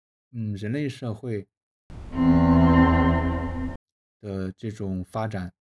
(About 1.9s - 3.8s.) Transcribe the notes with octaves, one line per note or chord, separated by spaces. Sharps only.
E2 C4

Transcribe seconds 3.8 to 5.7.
的这种发展